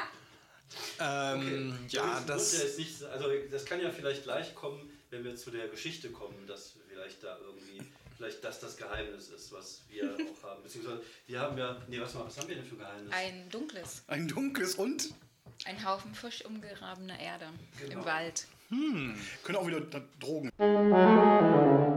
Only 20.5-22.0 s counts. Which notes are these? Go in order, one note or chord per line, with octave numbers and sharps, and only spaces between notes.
G#3
G#3
F#3
A3
G#3
E3
D3
C#3
D3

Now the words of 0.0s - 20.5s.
ähm, ja, muss das. ja jetzt nicht, also das kann ja vielleicht gleich kommen, wenn wir zu der Geschichte kommen, dass vielleicht da irgendwie, vielleicht das das Geheimnis ist, was wir auch haben. Beziehungsweise wir haben ja, nee, was, was haben wir denn für Geheimnis? Ein dunkles, Ein dunkles und ein Haufen frisch umgegrabener Erde Genau. im Wald. können auch wieder da- Drogen.